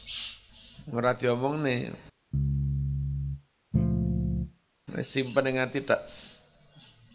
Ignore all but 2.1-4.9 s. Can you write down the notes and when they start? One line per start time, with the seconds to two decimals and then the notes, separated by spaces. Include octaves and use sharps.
2.33 C#2
3.74 C#2 A#2 F3 A3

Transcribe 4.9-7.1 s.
simpen ing ati tak.